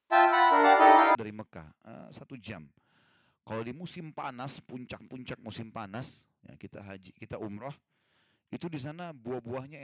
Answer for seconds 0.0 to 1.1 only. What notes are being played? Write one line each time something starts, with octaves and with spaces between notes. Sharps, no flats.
F4 E5 G5 A5
F#5 B5
D4 A#4
G4 D5 F5 F#5 A5
D#4 E4 G4 A4 D#5
D#4 E4 F5 G5